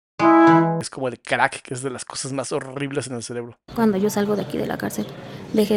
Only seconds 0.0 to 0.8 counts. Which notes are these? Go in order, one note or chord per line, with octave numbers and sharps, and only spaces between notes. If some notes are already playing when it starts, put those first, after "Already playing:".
G#3 E4
E3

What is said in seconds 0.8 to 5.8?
es como el crack, que es de las cosas más horribles en el cerebro. Cuando yo salgo de aquí de la cárcel, dejé